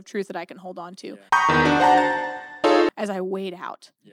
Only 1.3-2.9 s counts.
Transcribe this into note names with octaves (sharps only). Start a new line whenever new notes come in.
A#5 B5 C#6 D#6 G6
E2 D#3
D4 F#4
C5 F#5 A5 A#5
A6
D#4 F4 G#4 A4 C#5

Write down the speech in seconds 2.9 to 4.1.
as I wait out Yeah.